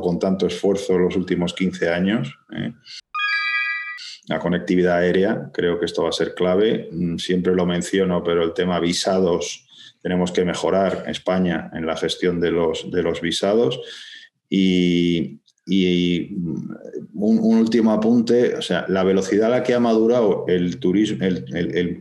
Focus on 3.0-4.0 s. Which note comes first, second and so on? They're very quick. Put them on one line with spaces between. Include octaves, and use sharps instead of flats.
D#6 G#6 D#7 D7 B6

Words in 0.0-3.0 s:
con tanto esfuerzo en los últimos 15 años. ¿eh?